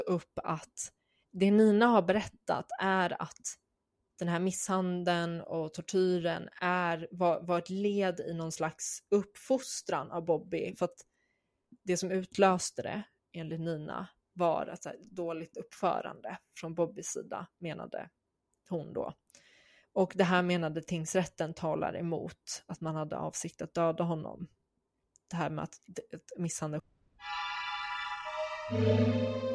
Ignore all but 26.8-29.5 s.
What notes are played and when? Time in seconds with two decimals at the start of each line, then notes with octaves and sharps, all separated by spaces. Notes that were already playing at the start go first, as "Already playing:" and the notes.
27.17 G#5 B5 D6 E6 F6 A6
28.19 D#5 A#5 B5 D6 E6
28.67 G#2 A#3 B3 A4 D5 D#5
29.02 C5